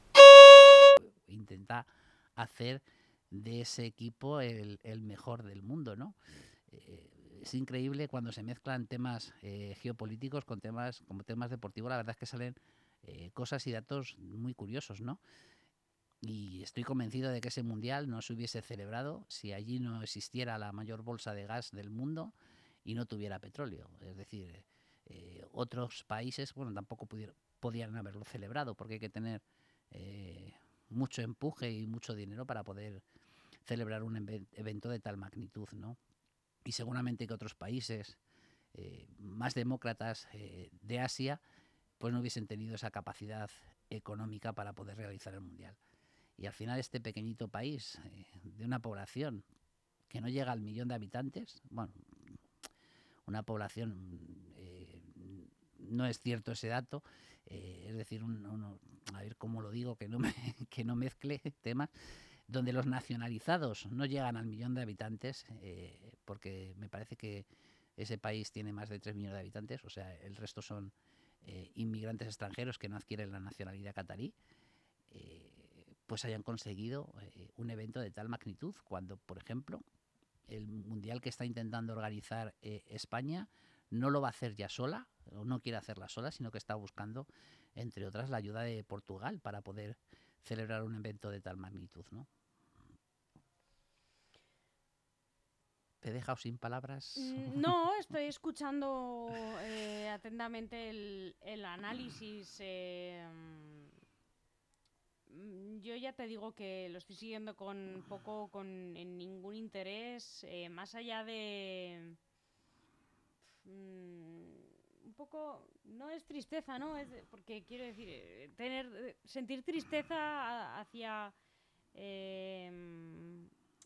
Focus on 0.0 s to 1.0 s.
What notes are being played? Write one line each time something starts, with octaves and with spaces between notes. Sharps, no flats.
C#5